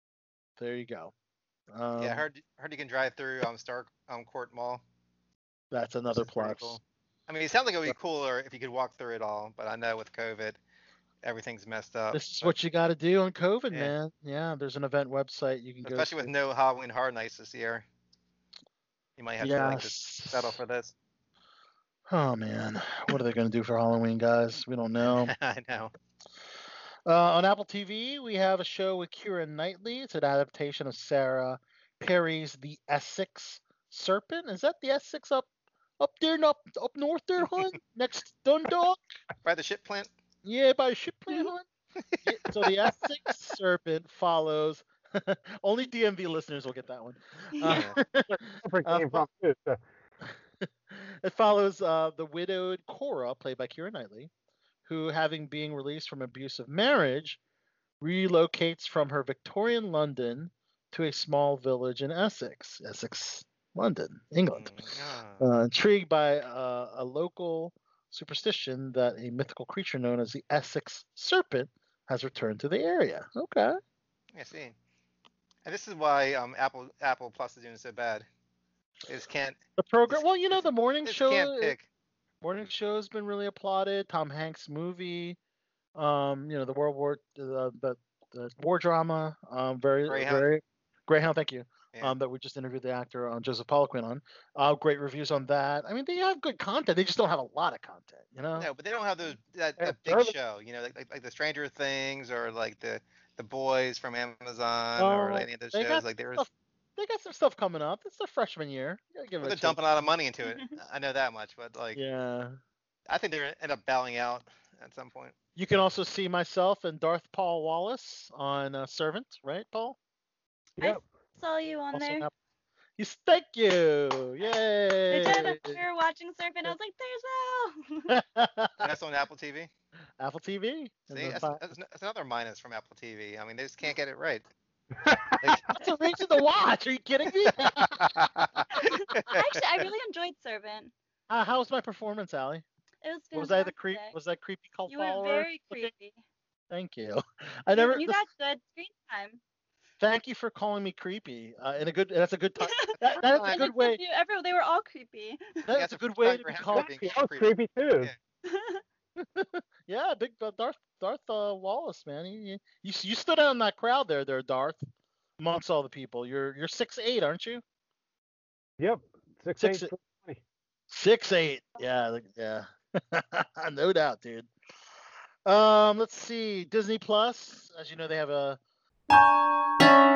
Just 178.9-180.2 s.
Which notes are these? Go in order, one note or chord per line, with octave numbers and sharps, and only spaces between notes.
D4 G#5 A#5 C#6 G6
C#4 D4 E5 F#5 A6 B6 F7